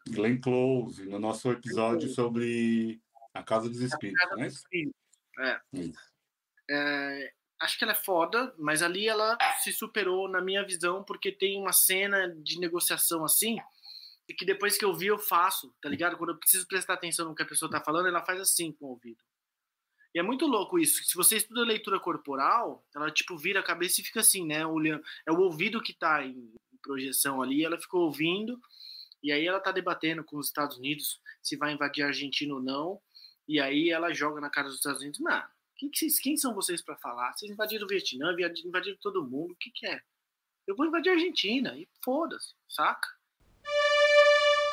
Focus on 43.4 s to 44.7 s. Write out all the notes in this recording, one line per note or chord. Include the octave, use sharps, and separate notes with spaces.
D5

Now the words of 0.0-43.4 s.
Glenn Close, no nosso episódio sobre a Casa dos Espíritos, Casa né? Dos Espíritos. É. é. Acho que ela é foda, mas ali ela se superou na minha visão, porque tem uma cena de negociação assim, e que depois que eu vi eu faço, tá ligado? Quando eu preciso prestar atenção no que a pessoa tá falando, ela faz assim com o ouvido. E é muito louco isso. Se você estuda leitura corporal, ela tipo vira a cabeça e fica assim, né? Olhando. É o ouvido que está em projeção ali, ela ficou ouvindo, e aí ela está debatendo com os Estados Unidos se vai invadir a Argentina ou não. E aí ela joga na cara dos Estados Unidos, mano, quem, que vocês, quem são vocês para falar? Vocês invadiram o Vietnã, invadiram todo mundo, o que, que é? Eu vou invadir a Argentina, e foda-se, saca?